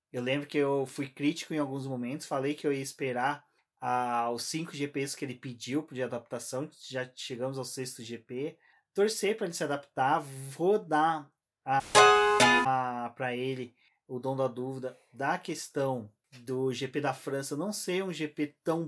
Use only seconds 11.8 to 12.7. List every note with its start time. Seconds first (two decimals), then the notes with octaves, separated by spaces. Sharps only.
11.95 G#4 C5 D5 F#5
12.40 B3 F4 G#4